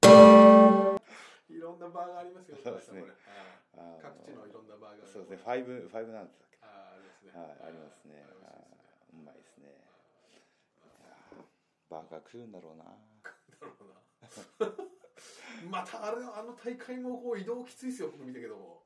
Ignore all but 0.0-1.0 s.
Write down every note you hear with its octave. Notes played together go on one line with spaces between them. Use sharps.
G3 A3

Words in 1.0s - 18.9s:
いろんなバーガーありますよそうですね。あ各地のいろんなバーガーが。そうですね。ファイブガイズなんですかあーありますね。はいありますね。うまいですね。バーガー食うんだろうな。だろうな。またあれあの大会もこう移動きついですよ僕見たけども。